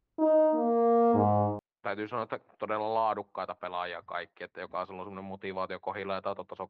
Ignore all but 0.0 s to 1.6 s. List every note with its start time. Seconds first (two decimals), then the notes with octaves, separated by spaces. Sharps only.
0.19 D#4
0.55 A#3
1.15 G#2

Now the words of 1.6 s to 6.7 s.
täytyy sanoa, että todella laadukkaita pelaajia kaikki, että jokaisella on semmoinen motivaatio kohilla ja taitotaso